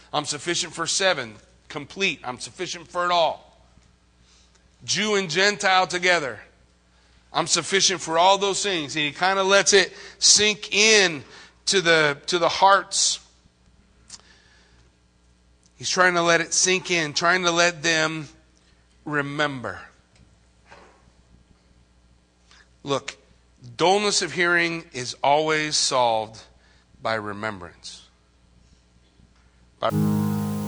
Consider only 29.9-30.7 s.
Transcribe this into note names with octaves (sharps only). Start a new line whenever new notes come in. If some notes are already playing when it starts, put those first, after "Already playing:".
Already playing: G#2 D#3 G#3